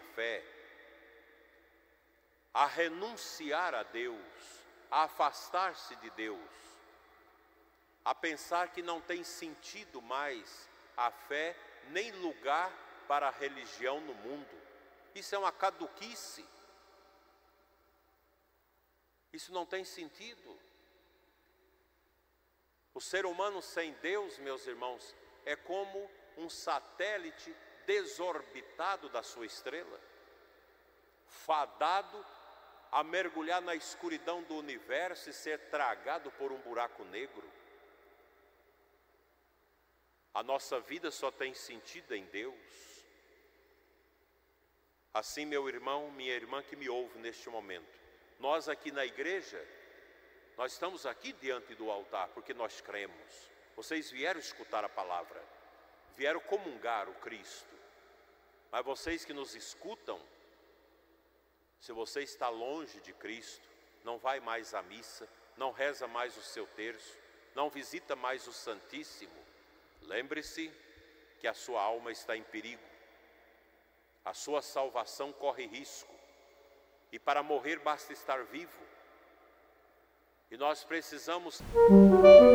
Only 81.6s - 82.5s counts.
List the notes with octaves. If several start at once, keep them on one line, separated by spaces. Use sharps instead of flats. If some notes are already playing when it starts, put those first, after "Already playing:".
A#4
G3
F#4
D5
B3